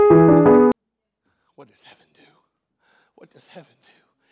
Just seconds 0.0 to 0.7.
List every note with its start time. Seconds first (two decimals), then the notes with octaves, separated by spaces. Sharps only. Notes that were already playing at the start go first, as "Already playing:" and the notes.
Already playing: G#4
0.10 E3
0.28 D4
0.46 B3 G#4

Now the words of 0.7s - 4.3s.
what does heaven do? What does heaven do?